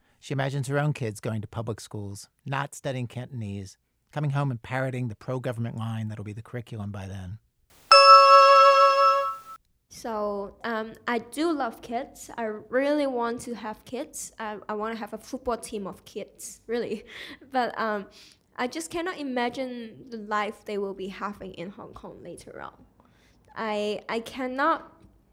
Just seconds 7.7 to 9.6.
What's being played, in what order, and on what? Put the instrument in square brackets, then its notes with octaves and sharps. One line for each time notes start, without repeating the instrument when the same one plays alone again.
[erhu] C#5 [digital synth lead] E6